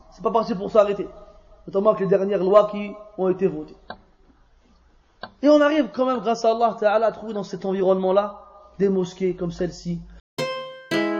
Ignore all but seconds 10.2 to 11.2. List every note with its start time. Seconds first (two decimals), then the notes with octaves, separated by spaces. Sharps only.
10.38 C5 C6
10.91 G#3 E4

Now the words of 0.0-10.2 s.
C'est pas parti pour s'arrêter. Notamment avec les dernières lois qui ont été votées. Et on arrive quand même, grâce à Allah à trouver dans cet environnement-là des mosquées comme celle-ci,